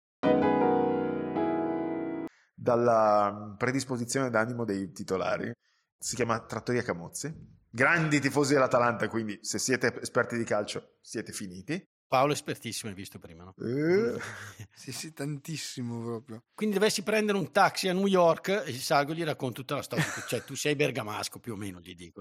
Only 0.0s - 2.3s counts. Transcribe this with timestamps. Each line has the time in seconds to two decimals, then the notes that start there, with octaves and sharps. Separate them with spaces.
0.23 F#2 D#3 G#3 B3 B4 D#5
0.42 G#4 B4
0.61 F#4 A#4
1.36 E4 G#4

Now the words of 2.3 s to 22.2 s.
dalla predisposizione d'animo dei titolari. Si chiama Trattoria Camozzi. Grandi tifosi dell'Atalanta, quindi se siete esperti di calcio siete finiti. Paolo espertissimo, hai visto prima, no? Eh, sì, sì, tantissimo proprio. Quindi dovessi prendere un taxi a New York, e salgo gli racconto tutta la storia. cioè, tu sei bergamasco più o meno, gli dico.